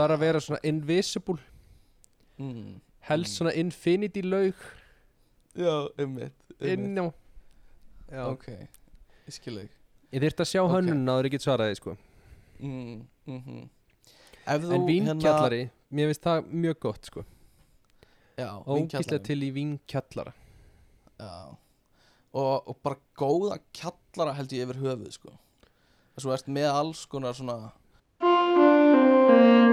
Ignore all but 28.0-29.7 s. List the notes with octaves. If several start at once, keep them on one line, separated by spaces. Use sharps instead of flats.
F4
D4
C4
A#3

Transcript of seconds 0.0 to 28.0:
þarf að vera svona invisible mm. helst Mm. svona infinity laug Já, einmitt. inn á já. Ok, ég skil þig ég þyrfti að sjá Ok. hönnun áður ég get svaraði sko. mm, mm þú en vínkjallari, mér finnst það mjög gott sko. Já, ógíslega til í vínkjallara Já og, og bara góða kjallara held ég yfir höfuð sko. Þess að þú ert með alls konar svona